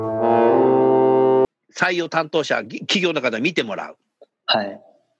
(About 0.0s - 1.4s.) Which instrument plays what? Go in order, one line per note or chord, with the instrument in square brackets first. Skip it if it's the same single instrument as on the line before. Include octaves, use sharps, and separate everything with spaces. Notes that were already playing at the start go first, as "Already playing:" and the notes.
Already playing: [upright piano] A2 A3
[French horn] A#2
C3